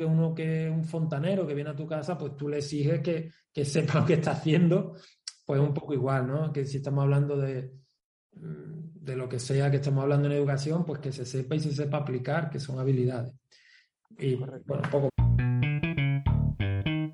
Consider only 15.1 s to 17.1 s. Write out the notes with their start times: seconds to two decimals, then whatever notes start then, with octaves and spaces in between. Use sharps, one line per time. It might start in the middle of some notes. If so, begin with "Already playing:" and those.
15.18 A#1
15.38 B2
15.62 D3
15.83 E3
15.97 C#3
16.26 D1
16.60 G2
16.86 D#3